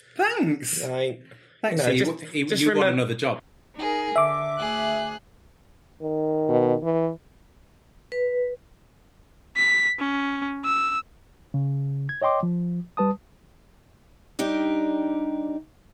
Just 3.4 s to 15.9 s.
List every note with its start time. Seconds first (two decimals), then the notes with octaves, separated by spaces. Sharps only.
3.76 D#4 G#4 A#4
4.16 D3 E5 D6
4.59 D2 G#4 F#6
6.02 D#3
6.49 B2
6.83 E3
8.12 B4
9.57 B6
9.99 C#4
10.65 E6
11.54 C#3
12.09 G#6
12.22 C#5 D#5 G5 C6 D6
12.43 F3
12.97 G3 B4 A5 D#6
14.39 G3 D4 D#4 G4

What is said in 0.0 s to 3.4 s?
Thanks. Like, Thanks. you know, you just- you, just you want another job.